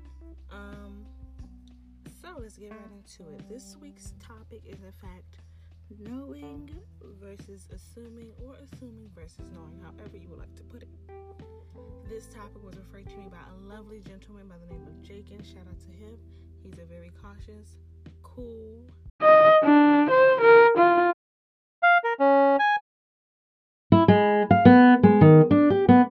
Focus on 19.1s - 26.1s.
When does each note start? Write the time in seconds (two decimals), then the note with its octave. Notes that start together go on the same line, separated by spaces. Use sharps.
19.22 D#5
19.64 D4
20.11 C5
20.41 A#4
20.78 F4
21.83 F5
22.04 A#4
22.20 C#4
22.59 G#5
23.92 E4
24.08 G#3
24.51 F5
24.65 B3
25.03 G#3
25.21 D#3
25.51 D4
25.70 G4
25.89 B3